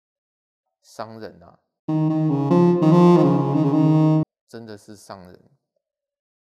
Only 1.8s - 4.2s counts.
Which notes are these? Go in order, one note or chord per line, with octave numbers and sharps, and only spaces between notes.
D#3
D#3
C#3
F3
D#3
F3
D#3
C#3
D#3
C#3
D#3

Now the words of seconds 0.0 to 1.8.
伤人啊！